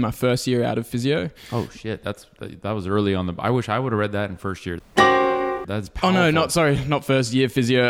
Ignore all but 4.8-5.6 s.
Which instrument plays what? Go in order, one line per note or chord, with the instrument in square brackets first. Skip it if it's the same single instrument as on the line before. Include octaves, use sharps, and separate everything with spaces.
[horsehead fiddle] C#4 C5 [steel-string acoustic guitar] F#4 G4 A#4 [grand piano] D6 A#6 F#7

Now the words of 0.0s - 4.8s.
my first year out of physio. Oh shit, that's that was early on the. I wish I would have read that in first year.